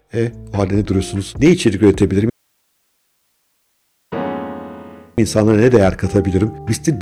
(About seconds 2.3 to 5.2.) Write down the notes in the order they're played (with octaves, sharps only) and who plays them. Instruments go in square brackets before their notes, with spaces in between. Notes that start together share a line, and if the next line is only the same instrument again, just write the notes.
[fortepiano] F2 G#2 E3 A#3 B3 C#4